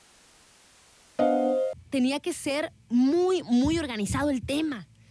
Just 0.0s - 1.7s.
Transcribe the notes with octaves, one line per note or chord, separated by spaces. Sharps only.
B3 D4 C5 D#5 F5 F#5